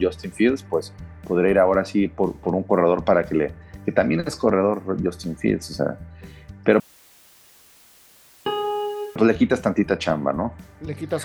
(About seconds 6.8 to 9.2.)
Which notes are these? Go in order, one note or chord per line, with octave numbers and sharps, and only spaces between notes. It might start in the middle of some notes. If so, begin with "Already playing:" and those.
G#4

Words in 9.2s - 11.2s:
pues le quitas tantita chamba, ¿no? Le quitas